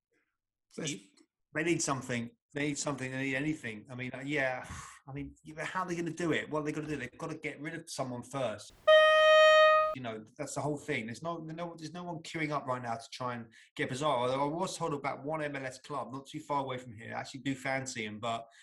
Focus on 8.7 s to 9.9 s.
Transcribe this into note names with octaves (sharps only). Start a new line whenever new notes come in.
D#5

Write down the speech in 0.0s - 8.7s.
Steve? They need something. They need something. They need anything. I mean, uh, yeah. I mean, how are they going to do it? What are they going to do? They've got to get rid of someone first.